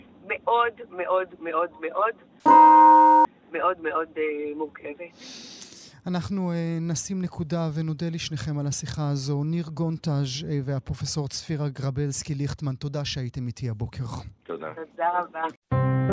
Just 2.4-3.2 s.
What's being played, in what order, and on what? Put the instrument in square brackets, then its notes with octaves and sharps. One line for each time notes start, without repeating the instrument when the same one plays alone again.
[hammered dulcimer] D#4 B4 C5